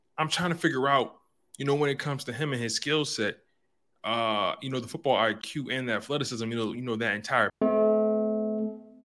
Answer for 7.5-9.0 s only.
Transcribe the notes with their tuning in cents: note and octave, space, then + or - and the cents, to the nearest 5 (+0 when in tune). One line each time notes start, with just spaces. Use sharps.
A3 -35 C4 -45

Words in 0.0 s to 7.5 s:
I'm trying to figure out you know, when it comes to him and his skill set, uh, you know, the football IQ and the athleticism, you know, you know, that entire